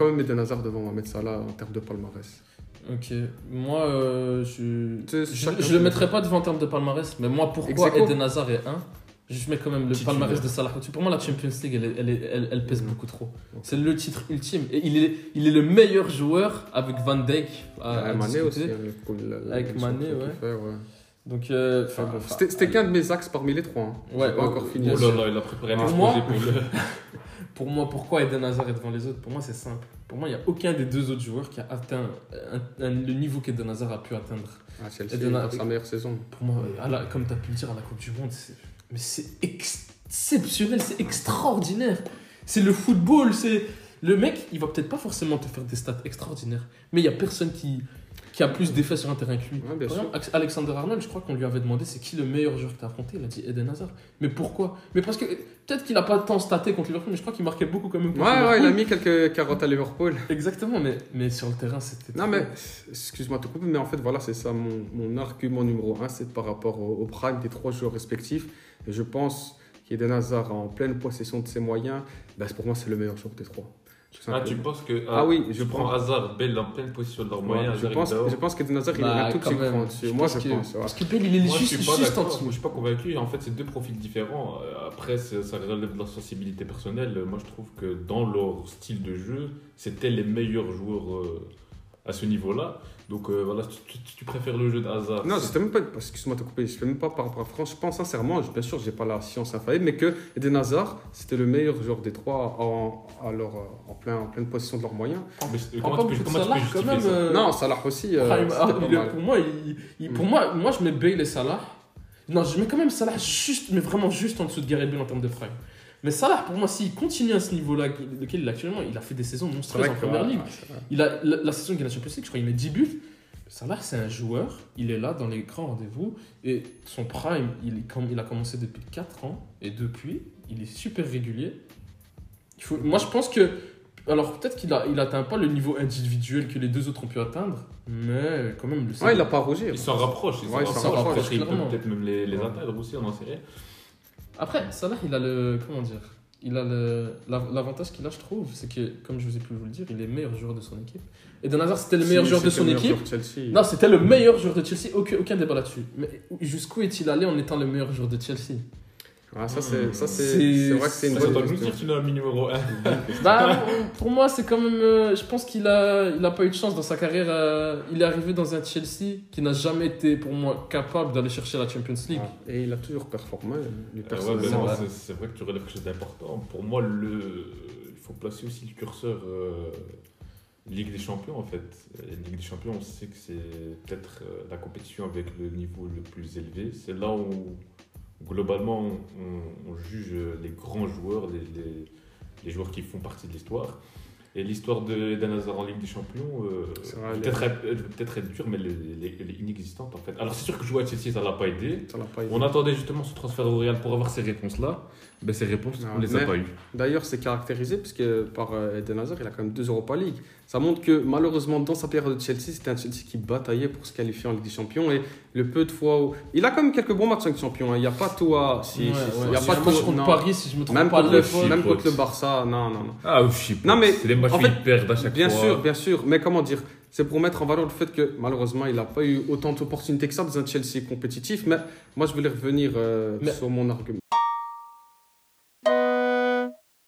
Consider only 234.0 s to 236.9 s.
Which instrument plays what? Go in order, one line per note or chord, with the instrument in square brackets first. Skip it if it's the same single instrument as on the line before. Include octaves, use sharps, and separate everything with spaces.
[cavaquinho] A#5 C#6 D6
[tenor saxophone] B3 [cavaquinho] D#5 C6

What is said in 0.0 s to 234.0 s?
quand même Eden Hazard devant Mohamed Salah en termes de palmarès. Ok. Moi, euh, je. Je, je le mettrai pas devant en termes de palmarès, mais moi, pourquoi Ex aequo. Eden Hazard est 1 Je mets quand même le Titulaire. palmarès de Salah. Pour moi, la Champions League, elle, elle, elle, elle pèse Mhm. beaucoup trop. C'est le titre ultime. Et il est, il est le meilleur joueur avec Van Dijk à, à Ah, Mané discuter. aussi. hein, Avec Mané, ouais. qu'il fait, ouais. Donc, euh, enfin, C'était c'était qu'un de mes axes parmi les trois. hein. Ouais, pas ouais, encore fini. Oh là là, il a préparé un Pour moi- pour le. Pour moi, pourquoi Eden Hazard est devant les autres? Pour moi, c'est simple. Pour moi, il n'y a aucun des deux autres joueurs qui a atteint un- un- le niveau qu'Eden Hazard a pu atteindre. Ah, Chelsea, dans sa meilleure saison. Pour moi, à la- comme tu as pu le dire à la Coupe du Monde, c'est- mais c'est exceptionnel, c'est extraordinaire. C'est le football, c'est. Le mec, il va peut-être pas forcément te faire des stats extraordinaires, mais il y a personne qui, qui a plus d'effets sur un terrain que lui. Ouais, Par exemple, Alexander Arnold, je crois qu'on lui avait demandé c'est qui le meilleur joueur que tu as affronté? Il a dit Eden Hazard. Mais pourquoi? Mais parce que peut-être qu'il a pas tant staté contre Liverpool, mais je crois qu'il marquait beaucoup quand même contre Ouais, ouais, il a mis quelques carottes à Liverpool. Exactement, mais, mais sur le terrain, c'était. Non, mais excuse-moi de te couper, mais en fait, voilà, c'est ça mon, mon argument numéro un, c'est par rapport au, au prime des trois joueurs respectifs. Et je pense qu'Eden Hazard, en pleine possession de ses moyens, ben, pour moi, c'est le meilleur joueur des trois. Ah, tu penses que. Ah oui, je je prends Hazard, Bell en pleine position de leur Ouais, moyen. je, pense, je pense qu'Eden Hazard, il Bah, est un tout petit cran dessus. Je Moi, je que- pense. ouais. Parce que il est Moi, je juste, suis pas juste en dessous. Moi, je suis pas convaincu. En fait, c'est deux profils différents. Euh, Après, ça relève de leur sensibilité personnelle. Moi, je trouve que dans leur style de jeu, c'était les meilleurs joueurs euh, à ce niveau-là. Donc euh, voilà, tu, tu- tu préfères le jeu de Hazard. Non, c'est- c'était même pas. Excuse-moi de te couper, je fais même pas par rapport à France. Je pense sincèrement, je- bien sûr, j'ai pas la science infaillible, mais que Eden Hazard, c'était le meilleur joueur des trois en, alors, en, plein, en pleine possession de leurs moyens. Mais comment tu peux, tu peux Salah, quand même. ça euh, Non, Salah aussi, euh, ah, il pour moi, il- il- pour Mm. moi, moi, je mets Bale et Salah. Non, je mets quand même Salah juste, mais vraiment juste en dessous de Bale en termes de prime. Mais Salah, pour moi, s'il continue à ce niveau-là, lequel il est actuellement, il a fait des saisons monstrueuses en première ouais, ligue. Il a, la, la saison qu'il a League, je crois qu'il met 10 buts. Salah, c'est un joueur, il est là dans les grands rendez-vous. Et son prime, il, il a commencé depuis 4 ans. Et depuis, il est super régulier. Il faut, moi, je pense que. Alors, peut-être qu'il n'atteint il atteint pas le niveau individuel que les deux autres ont pu atteindre. Mais quand même, le Ouais, il a pas à rougir. Il s'en rapproche. Il Ouais, s'en s'en rapproche. rapproche, Il peut peut-être même les, les Ouais. atteindre aussi, on en sait rien. Après, Salah, il a le. Comment dire il a L'avantage qu'il a, je trouve, c'est que, comme je vous ai pu vous le dire, il est meilleur joueur de son équipe. Et Eden Hazard, c'était le meilleur Si, joueur de c'était son le meilleur équipe. joueur de Chelsea. Non, c'était le meilleur joueur de Chelsea, aucun, aucun débat là-dessus. Mais jusqu'où est-il allé en étant le meilleur joueur de Chelsea? Ah, ça, c'est ça, c'est- C'est- c'est vrai que c'est une Ça, bonne ça doit nous question. dire qu'il a mis numéro 1. Bah, pour moi, c'est quand même. euh, je pense qu'il a, il a pas eu de chance dans sa carrière. euh, il est arrivé dans un Chelsea qui n'a jamais été, pour moi, capable d'aller chercher la Champions League. Et il a toujours performé, lui, Ouais, personnellement. ben non, vrai. c'est c'est vrai que tu relèves quelque chose d'important. Pour moi, le... il faut placer aussi le curseur euh, Ligue des Champions en fait. La Ligue des Champions, on sait que c'est peut-être euh, la compétition avec le niveau le plus élevé. C'est là où globalement on, on juge les grands joueurs, les, les, les joueurs qui font partie de l'histoire. Et l'histoire de Eden Hazard en Ligue des Champions, euh, peut-être peut-être être dure, mais elle est- elle est- elle est inexistante en fait. Alors c'est sûr que jouer à Chelsea, ça l'a pas aidé. Ça l'a pas aidé. On attendait justement ce transfert au Real pour avoir ces réponses-là. Ben, ces réponses, on les a pas eues. D'ailleurs, c'est caractérisé puisque par euh, Eden Hazard, il a quand même deux Europa League. Ça montre que malheureusement, dans sa période de Chelsea, c'était un Chelsea qui bataillait pour se qualifier en Ligue des Champions. Et le peu de fois où. Il a quand même quelques bons matchs en Ligue des Champions. hein. Il n'y a pas tout à. Si, Ouais, si, ouais. Il y a Si pas je tout match contre non. Paris, si je me trompe Même, pas. contre le, même contre le Barça, non, non, non. Ah, je sais pas. Non, mais c'est des matchs en fait, ils perdent à chaque Bien fois. sûr, bien sûr. Mais comment dire C'est pour mettre en valeur le fait que malheureusement, il n'a pas eu autant d'opportunités que ça dans un Chelsea compétitif. Mais moi, je voulais revenir euh, Mais- sur mon argument.